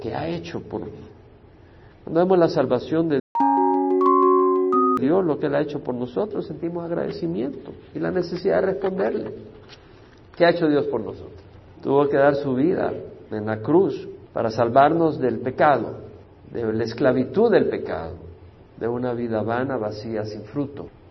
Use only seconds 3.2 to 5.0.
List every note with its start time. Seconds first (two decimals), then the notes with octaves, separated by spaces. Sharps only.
3.35 A#5
3.40 C#4 G#5
3.57 F#4
3.74 C#4
3.90 F#4
4.01 C#6
4.06 C#4 C6
4.22 F#4
4.39 C#4
4.56 F#4
4.72 C4 D#6